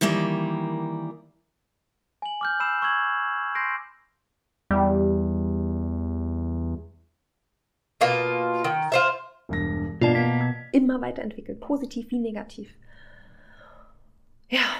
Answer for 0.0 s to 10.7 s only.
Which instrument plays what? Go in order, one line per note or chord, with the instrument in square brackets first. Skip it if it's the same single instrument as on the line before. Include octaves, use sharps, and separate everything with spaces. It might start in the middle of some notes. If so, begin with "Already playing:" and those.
[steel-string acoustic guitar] D#3 E3 G3 A#3
[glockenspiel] G#5 F#7
D6 F6 G6
G#5 B5 E6 C7 E7
C#6 E6 G6 G#6 F#7
C6 G6 G#6 A#6 C7 D7
[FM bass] E2 [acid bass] G3
[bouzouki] B2 A#3 F4
D#3
F4 C5 E5
[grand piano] E1 G2 A#6
[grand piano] G2 A#3 [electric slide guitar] B2 A5 [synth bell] F4 D5
[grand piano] A#3 [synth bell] B6
[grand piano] G#6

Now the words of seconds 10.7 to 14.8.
immer weiterentwickelt, positiv wie negativ. ja,